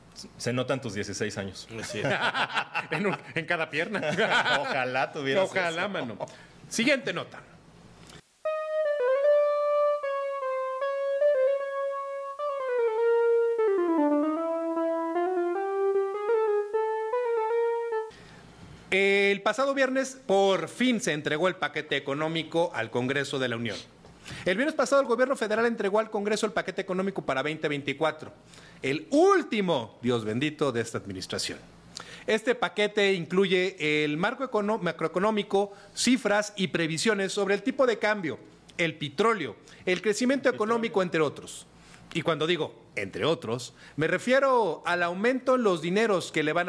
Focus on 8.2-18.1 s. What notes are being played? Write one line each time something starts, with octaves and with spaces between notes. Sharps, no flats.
D#5
D5
B4
C5
C#5
D5
C#5
C5
C#5
D5
C5
C#5
C#5
D5
C#5
C5
B4
A#4
A4
A#4
A4
G4
F4
E4
D4
D4
D#4
E4
E4
F4
F#4
F4
G4
G4
G#4
A#4
A4
G#4
A4
B4
A#4
A4
A#4
A4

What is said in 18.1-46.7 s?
El pasado viernes, por fin se entregó el paquete económico al Congreso de la Unión. El viernes pasado, el gobierno federal entregó al Congreso el paquete económico para 2024, el último, Dios bendito, de esta administración. Este paquete incluye el marco macroeconómico, cifras y previsiones sobre el tipo de cambio, el petróleo, el crecimiento económico, entre otros. Y cuando digo, entre otros, me refiero al aumento en los dineros que le van